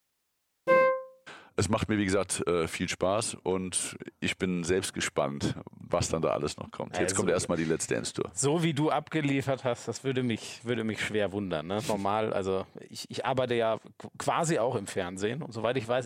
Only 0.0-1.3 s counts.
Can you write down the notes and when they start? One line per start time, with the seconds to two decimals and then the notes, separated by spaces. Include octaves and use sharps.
0.68 C5